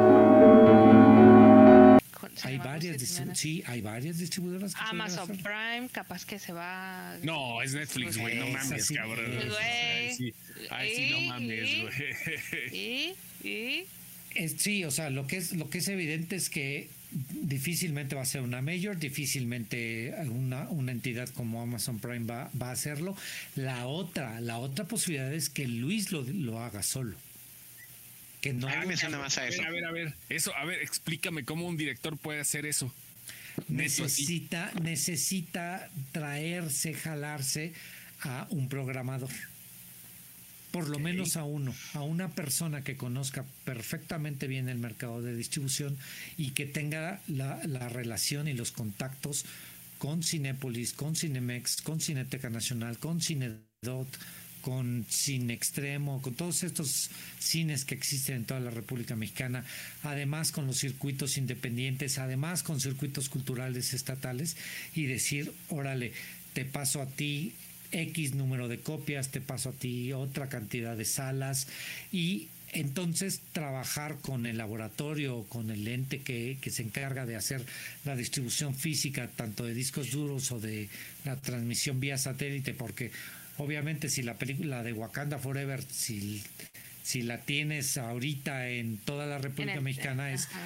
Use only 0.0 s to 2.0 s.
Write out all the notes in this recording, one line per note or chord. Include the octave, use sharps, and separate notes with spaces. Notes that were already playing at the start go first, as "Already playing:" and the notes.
Already playing: A2 A3 D#4 F#4
C#4
D#4
C4
A3
A#3
A2
C4
A2
C#4
F#4
C4
D#4
F#4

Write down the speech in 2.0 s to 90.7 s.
Hay varias, sí, hay varias distribuidoras. Amazon Prime, capaz que se va. No, es Netflix, güey, no mames, cabrón. Ay, sí, sí, no mames, güey. ¿Y? Sí, o sea, lo que es lo que es evidente es que difícilmente va a ser una mayor, difícilmente una, una entidad como Amazon Prime va, va, a hacerlo. La otra, la otra posibilidad es que Luis lo, lo haga solo que no ah, más a eso. A ver, a ver, eso, a ver, explícame cómo un director puede hacer eso. Necesita, necesita traerse, jalarse a un programador. Por lo menos a uno, a una persona que conozca perfectamente bien el mercado de distribución y que tenga la, la relación y los contactos con Cinépolis, con Cinemex, con Cineteca Nacional, con Cinedot, con Cine Extremo, con todos estos cines que existen en toda la República Mexicana, además con los circuitos independientes, además con circuitos culturales estatales, y decir, órale, te paso a ti X número de copias, te paso a ti otra cantidad de salas. Y entonces trabajar con el laboratorio, con el ente que, que, se encarga de hacer la distribución física tanto de discos duros o de la transmisión vía satélite, porque obviamente si la película de Wakanda Forever, si, si la tienes ahorita en toda la República Mexicana es,